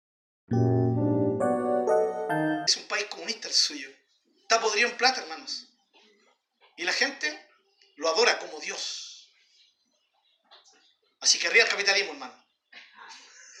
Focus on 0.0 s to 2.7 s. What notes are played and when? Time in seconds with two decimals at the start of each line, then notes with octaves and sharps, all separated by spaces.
0.51 F#2 A#2 G4
0.96 G#2 F3 D4
1.40 F#3 B3 C#5 D5 F#5
1.87 A4 D#5 F#5
2.29 D#3 D#4 F5 A5 G6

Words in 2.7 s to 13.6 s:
es un país comunista el suyo. Está podrido en plata, hermanos. Y la gente lo adora como Dios. Así que arriba el capitalismo, hermano.